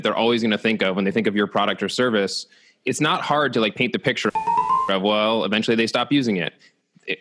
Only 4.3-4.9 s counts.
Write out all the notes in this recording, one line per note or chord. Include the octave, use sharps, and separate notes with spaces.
A5
A#5
B5
C6